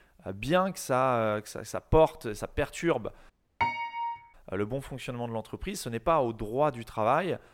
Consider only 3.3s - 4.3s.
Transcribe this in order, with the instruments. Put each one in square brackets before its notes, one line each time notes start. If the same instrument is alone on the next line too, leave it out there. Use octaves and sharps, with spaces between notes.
[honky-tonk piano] A#5 C#7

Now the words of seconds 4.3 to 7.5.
euh, le bon fonctionnement de l'entreprise, ce n'est pas au droit du travail